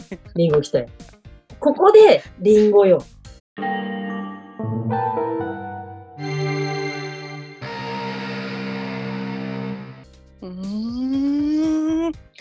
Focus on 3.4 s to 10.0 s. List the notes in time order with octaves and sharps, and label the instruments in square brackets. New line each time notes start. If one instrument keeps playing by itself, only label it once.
[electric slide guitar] G2 A#3 [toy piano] A4 B4 G5
[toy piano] D#4 D6
[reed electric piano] A2 A3
A#2
A#4 B4 G5 A5
E4 A#4 B4
G2 F#5
[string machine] D3 G4 C7
[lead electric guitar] C2 A#4